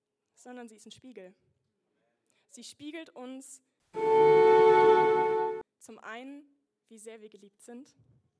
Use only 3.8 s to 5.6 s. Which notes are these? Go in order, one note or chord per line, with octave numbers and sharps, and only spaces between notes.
F#4 A4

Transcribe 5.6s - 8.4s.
zum einen, wie sehr wir geliebt sind,